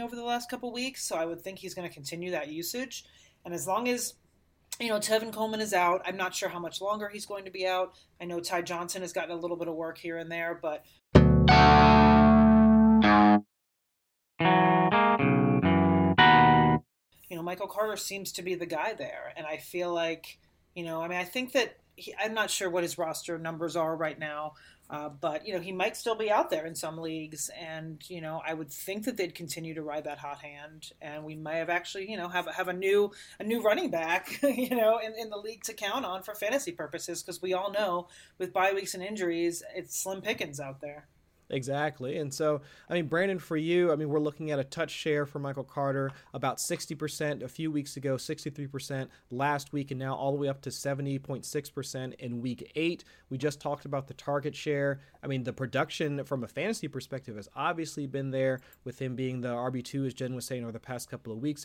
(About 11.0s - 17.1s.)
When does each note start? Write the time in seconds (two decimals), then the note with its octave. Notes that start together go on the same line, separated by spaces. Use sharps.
11.15 D2 B2 F#3
11.49 A3 F#5
13.04 G#2
14.40 E3 F#3
14.92 G#3 A#3
15.19 B1 C#3
15.63 F#2 E3
16.18 D#2 B2 F#4 F#5 A#5 B5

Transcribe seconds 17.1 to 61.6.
you know, Michael Carter seems to be the guy there. And I feel like, you know, I mean, I think that he, I'm not sure what his roster numbers are right now, uh, but you know he might still be out there in some leagues, and you know I would think that they'd continue to ride that hot hand, and we may have actually you know have have a new a new running back you know in, in the league to count on for fantasy purposes. Because we all know with bye weeks and injuries it's slim pickings out there. Exactly. And so, I mean, Brandon, for you, I mean, we're looking at a touch share for Michael Carter about 60% a few weeks ago, 63% last week, and now all the way up to 70.6% in week eight. We just talked about the target share. I mean, the production from a fantasy perspective has obviously been there with him being the RB2, as Jen was saying, over the past couple of weeks.